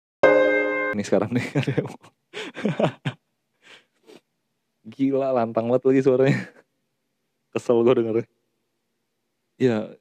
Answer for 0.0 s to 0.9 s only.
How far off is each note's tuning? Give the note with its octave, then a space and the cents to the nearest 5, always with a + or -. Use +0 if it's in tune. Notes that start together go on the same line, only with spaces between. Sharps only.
D4 +30 G#4 +0 C5 +0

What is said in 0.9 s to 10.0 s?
ini sekarang nih. Gila lantang banget lagi suaranya kesel gue dengernya. Ya